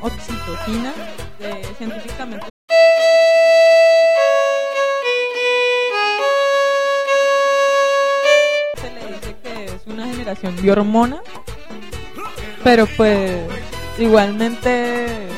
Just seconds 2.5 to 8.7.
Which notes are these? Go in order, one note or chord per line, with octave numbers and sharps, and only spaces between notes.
E5
E5
C#5
C#5
B4
B4
G#4
C#5
C#5
D5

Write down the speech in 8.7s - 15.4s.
se le dice que es una generación de hormona. Pero pues igualmente